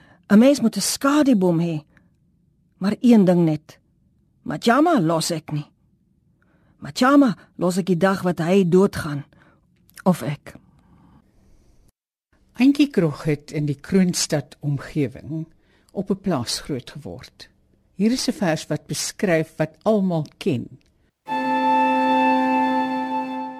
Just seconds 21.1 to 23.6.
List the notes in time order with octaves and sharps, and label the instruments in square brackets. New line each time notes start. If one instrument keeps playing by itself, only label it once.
[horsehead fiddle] C4 A5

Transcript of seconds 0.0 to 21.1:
'n mens moet 'n skadieboom hê. Maar een ding net. Matjama los ek nie. Matjama los ek die dag wat hy doodgaan of ek. Eintjie Krog het in die Kroonstad omgewing op 'n plaas groot geword. Hier is 'n vers wat beskryf wat almal ken